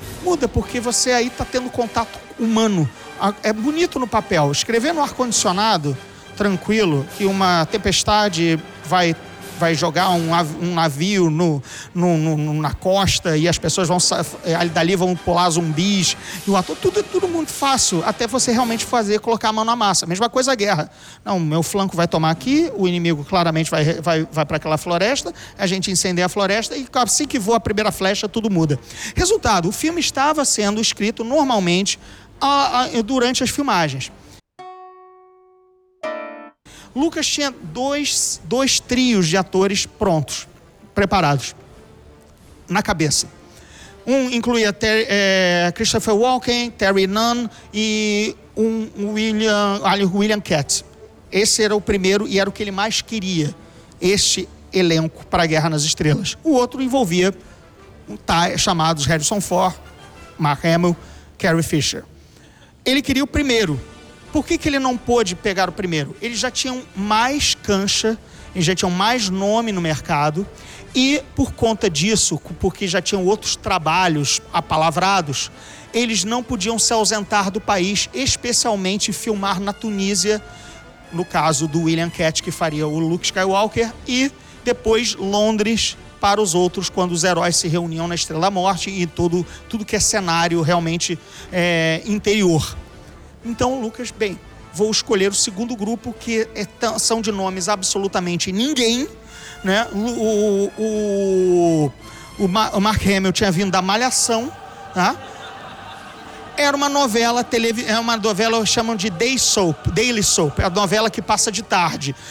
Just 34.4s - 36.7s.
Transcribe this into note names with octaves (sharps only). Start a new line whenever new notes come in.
F#4
A3 A#3 D4 E4 D5 D#5